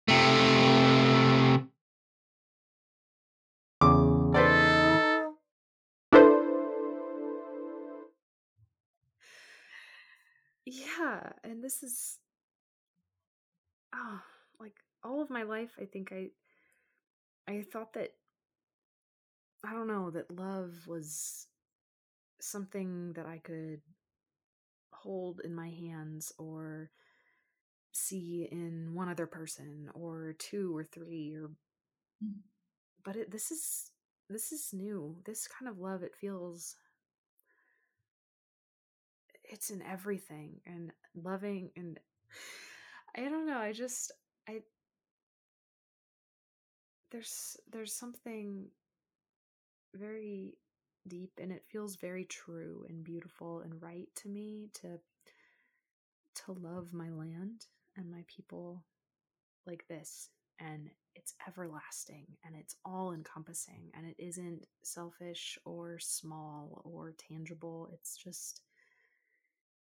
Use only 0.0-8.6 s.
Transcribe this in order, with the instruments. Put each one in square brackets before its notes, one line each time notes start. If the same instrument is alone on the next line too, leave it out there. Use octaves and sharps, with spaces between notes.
[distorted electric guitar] C3 A3
[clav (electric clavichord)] E2 C#3 [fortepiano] D6
[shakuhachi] D#4 [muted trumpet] A4 [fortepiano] B4 C5 D5
[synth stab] D4 E4 A4 B4 C5